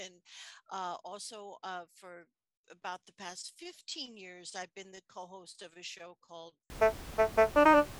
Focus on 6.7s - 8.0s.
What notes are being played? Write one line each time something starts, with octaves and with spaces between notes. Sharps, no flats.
A3
A3
A3
D4
D#4
D4